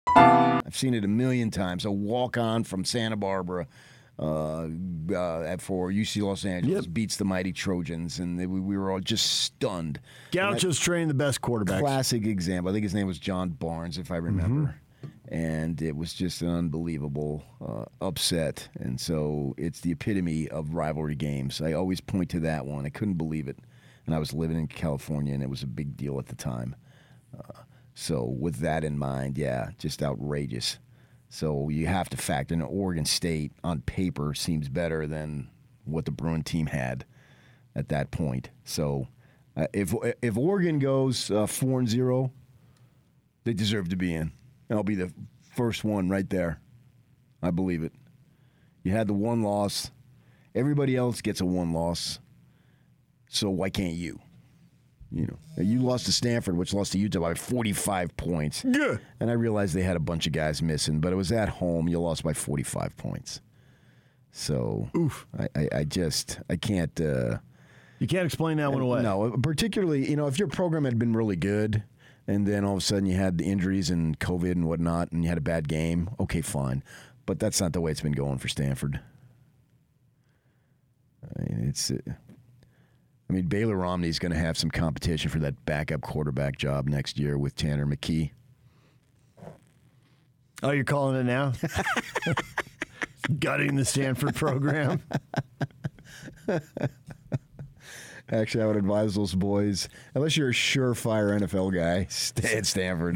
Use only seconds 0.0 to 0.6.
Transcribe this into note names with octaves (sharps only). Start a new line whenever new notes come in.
B5
C3 E3 B3 F5 A5